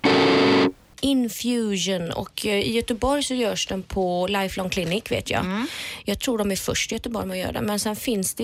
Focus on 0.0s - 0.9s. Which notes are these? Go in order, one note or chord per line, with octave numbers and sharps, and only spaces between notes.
C#4 F#4 A4 A#4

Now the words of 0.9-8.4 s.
Infusion och eh, i Göteborg så görs den på Lifelong Clinic vet jag. Mm. Jag tror de är först i Göteborg med att göra den men sen finns det